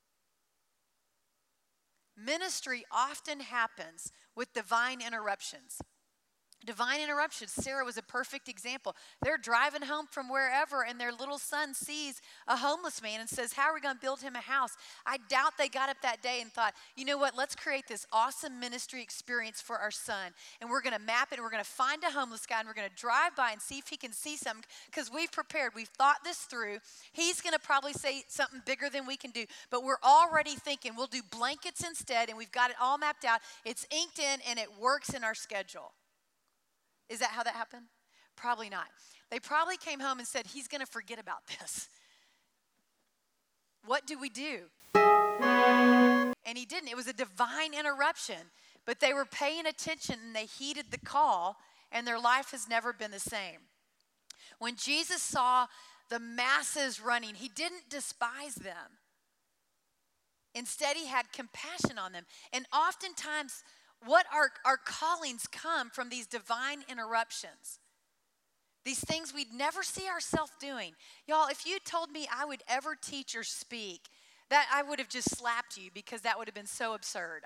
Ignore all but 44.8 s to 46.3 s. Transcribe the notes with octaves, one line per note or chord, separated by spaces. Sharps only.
G#4 D#5 E5
B3 C#5 C6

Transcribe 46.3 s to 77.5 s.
And he didn't. It was a divine interruption, but they were paying attention and they heeded the call, and their life has never been the same. When Jesus saw the masses running, he didn't despise them. Instead, he had compassion on them. And oftentimes, what our, our callings come from these divine interruptions. These things we'd never see ourselves doing. Y'all, if you told me I would ever teach or speak, that I would have just slapped you because that would have been so absurd.